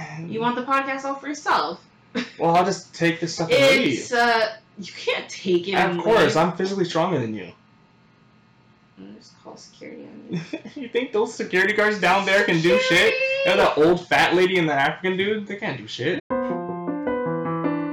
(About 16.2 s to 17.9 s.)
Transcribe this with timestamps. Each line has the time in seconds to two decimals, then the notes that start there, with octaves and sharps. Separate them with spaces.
16.30 B3 C5
16.50 F3
16.69 F3
16.87 D4
17.07 B3 B4
17.26 E3
17.45 E3
17.64 D4